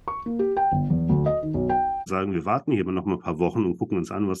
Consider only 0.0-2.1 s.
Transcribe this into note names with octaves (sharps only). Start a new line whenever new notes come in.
C#6
A#3
G4
G5
G1
E2
D2
D#5
D#3
B1
G5